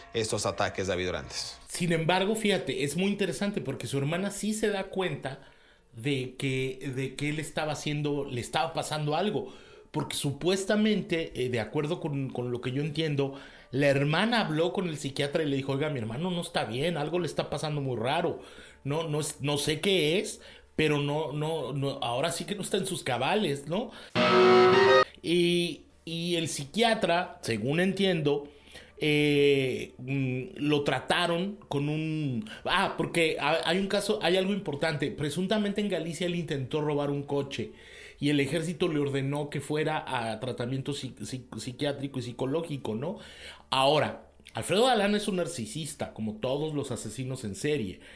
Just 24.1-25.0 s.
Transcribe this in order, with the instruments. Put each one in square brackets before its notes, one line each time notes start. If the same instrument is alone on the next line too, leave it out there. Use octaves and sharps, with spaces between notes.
[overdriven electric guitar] B2 F#3 [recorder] A#3 [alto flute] D#5
[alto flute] F#4
[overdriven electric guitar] G#2 A#5 [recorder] G4
[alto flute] C5 [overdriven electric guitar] D#5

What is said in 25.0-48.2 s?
Y, y el psiquiatra, según entiendo, eh, mm, lo trataron con un... Ah, porque hay un caso, hay algo importante. Presuntamente en Galicia él intentó robar un coche y el ejército le ordenó que fuera a tratamiento psiquiátrico y psicológico, ¿no? Ahora, Alfredo Galán es un narcisista, como todos los asesinos en serie,